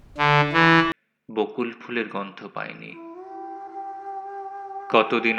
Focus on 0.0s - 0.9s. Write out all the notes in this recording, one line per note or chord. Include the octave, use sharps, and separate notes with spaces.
D3
E3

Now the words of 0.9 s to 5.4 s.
বকুল ফুলের গন্ধ পাইনি। কতদিন